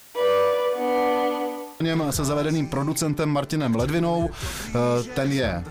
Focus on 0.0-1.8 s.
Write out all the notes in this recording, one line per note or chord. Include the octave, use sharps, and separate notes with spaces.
B4 D5
B3 D4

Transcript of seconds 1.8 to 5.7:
něm se zavedeným producentem Martinem Ledvinou. Eh, Ten je